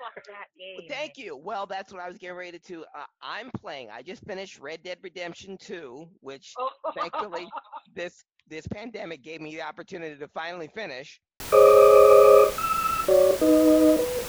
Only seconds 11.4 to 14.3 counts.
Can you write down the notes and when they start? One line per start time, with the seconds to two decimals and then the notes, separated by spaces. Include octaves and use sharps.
11.52 G#4 C5 C#5 D#5 D6 D#6
12.58 E6
13.08 F#4 C#5 D5
13.41 D#4 B4 D#5
13.99 B4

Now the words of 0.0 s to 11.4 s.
Fuck that game. Well, thank you. Well, that's what I was getting ready to. Uh, I'm playing. I just finished Red Dead Redemption 2, which Oh. thankfully this this pandemic gave me the opportunity to finally finish.